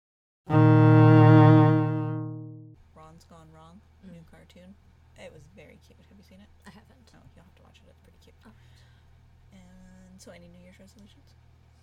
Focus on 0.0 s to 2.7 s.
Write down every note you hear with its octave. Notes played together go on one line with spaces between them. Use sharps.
A#2 D#3